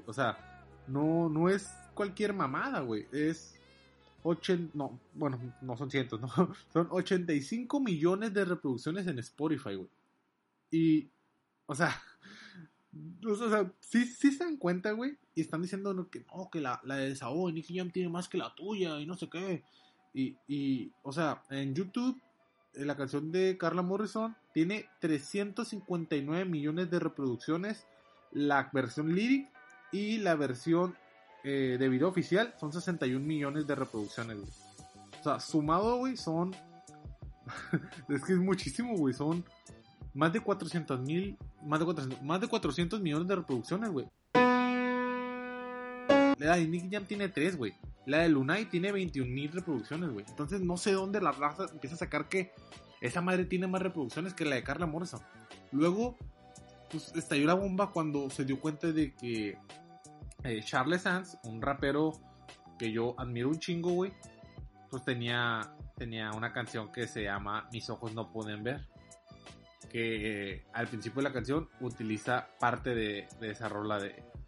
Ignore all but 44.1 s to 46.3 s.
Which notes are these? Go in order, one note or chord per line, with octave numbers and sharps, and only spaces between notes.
B3 B4
C#4 C#5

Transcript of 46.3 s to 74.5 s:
La de Nicky Jam tiene 3, güey. La de Lunay tiene 21 mil reproducciones, güey. Entonces no sé dónde la raza empieza a sacar que esa madre tiene más reproducciones que la de Carla Morrison. Luego, pues estalló la bomba cuando se dio cuenta de que eh, Charles Sands, un rapero que yo admiro un chingo, güey, pues tenía, tenía una canción que se llama Mis ojos no pueden ver que eh, al principio de la canción utiliza parte de, de esa rola de,